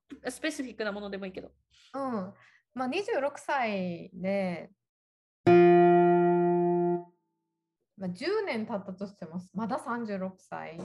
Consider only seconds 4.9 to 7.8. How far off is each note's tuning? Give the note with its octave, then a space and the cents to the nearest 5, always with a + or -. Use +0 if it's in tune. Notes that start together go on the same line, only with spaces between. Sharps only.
F3 +0 F4 +0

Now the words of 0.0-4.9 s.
スペシフィックなものでもいいけど。うん。まあ、26歳で、